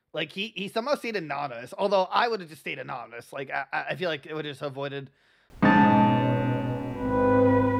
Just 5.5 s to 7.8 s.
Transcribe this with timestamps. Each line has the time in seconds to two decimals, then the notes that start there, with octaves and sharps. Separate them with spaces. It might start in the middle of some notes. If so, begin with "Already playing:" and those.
5.63 G#2 B2 C#4 A5
7.00 G#1 C4 B4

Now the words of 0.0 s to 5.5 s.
Like he he somehow stayed anonymous. Although I would have just stayed anonymous. Like I, I I feel like it would have just avoided